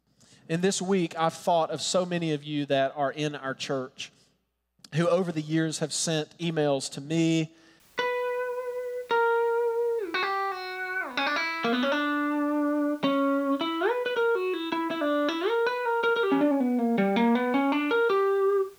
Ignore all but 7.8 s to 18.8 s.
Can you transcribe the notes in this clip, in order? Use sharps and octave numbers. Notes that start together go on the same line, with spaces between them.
B4
A#4
E4
F#4
G4
F#4
B3
C#4
D4
E4
A#3
B3
C#4
D4
C#4
E4
B4
B4
A#4
F#4
E4
E4
E4
D4
E4
A#4
B4
A#4
A#4
A#4
G4
C#4
D4
C#4
B3
A#3
G3
A#3
B3
C#4
D4
A#4
G4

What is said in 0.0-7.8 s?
In this week, I've thought of so many of you that are in our church who over the years have sent emails to me